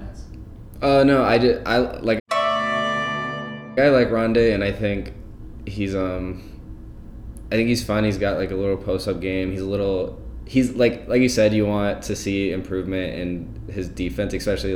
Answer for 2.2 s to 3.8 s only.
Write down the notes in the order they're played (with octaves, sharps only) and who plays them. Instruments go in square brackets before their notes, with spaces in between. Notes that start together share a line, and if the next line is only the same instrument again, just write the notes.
[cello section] D2 B2 [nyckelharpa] D5 [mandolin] E5 C#6